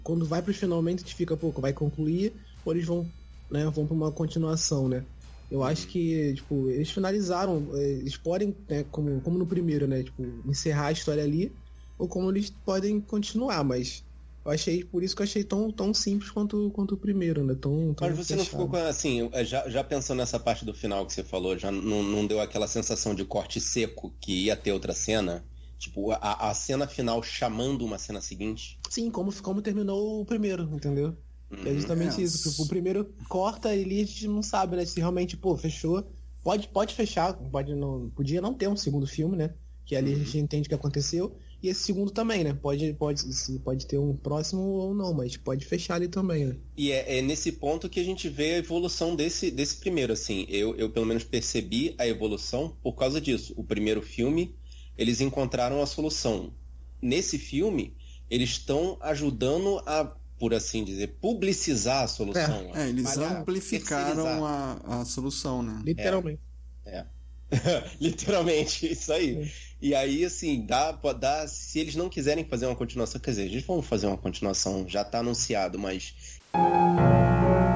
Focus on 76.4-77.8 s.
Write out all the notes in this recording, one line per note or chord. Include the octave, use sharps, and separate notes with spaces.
F3 G#5
G5
G#5
B1
F#3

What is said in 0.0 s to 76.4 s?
quando vai pros finalmente, a gente fica, pô, vai concluir, ou eles vão, né, vão pra uma continuação, né? Eu acho que, tipo, eles finalizaram, eh, eles podem, né, como, como no primeiro, né? Tipo, encerrar a história ali, ou como eles podem continuar, mas Eu achei, por isso que eu achei tão, tão simples quanto, quanto o primeiro, né? Tão, tão Mas você não fechado. ficou com, assim, já, já pensando nessa parte do final que você falou, já não, não deu aquela sensação de corte seco que ia ter outra cena? Tipo, a, a cena final chamando uma cena seguinte? Sim, como, como terminou o primeiro, entendeu? É Uhum. justamente É. isso. Tipo, o primeiro corta ele a gente não sabe, né? Se realmente, pô, fechou. Pode, pode fechar, pode não, podia não ter um segundo filme, né? Que ali a gente entende o que aconteceu. E esse segundo também, né? Pode, pode, pode ter um próximo ou não, mas pode fechar ali também, né? E é, é nesse ponto que a gente vê a evolução desse, desse primeiro, assim. Eu, eu pelo menos percebi a evolução por causa disso. O primeiro filme, eles encontraram a solução. Nesse filme, eles estão ajudando a, por assim dizer, publicizar a solução. É, eles Pagar, amplificaram a, a solução, né? Literalmente. Literalmente, isso aí. E aí, assim, dá, pode dar. Se eles não quiserem fazer uma continuação, quer dizer, eles vão fazer uma continuação, já tá anunciado, mas